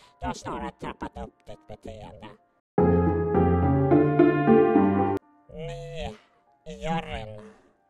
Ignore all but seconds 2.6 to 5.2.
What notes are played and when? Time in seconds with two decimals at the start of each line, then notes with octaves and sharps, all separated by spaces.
2.78 F2 G#4
3.07 E3
3.34 F2 G4
3.62 C#3
3.91 D3 F4
4.19 D3 F4
4.47 A3 G4
4.75 G2
4.99 G4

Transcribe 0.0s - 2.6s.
Du har snarare trappat upp ditt beteende.